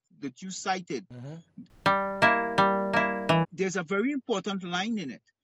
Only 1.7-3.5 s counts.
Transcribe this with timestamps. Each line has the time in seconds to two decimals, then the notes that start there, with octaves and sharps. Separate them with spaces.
1.86 G3
2.22 A#3 E4
2.58 G3
2.93 A#3 E4
3.29 E3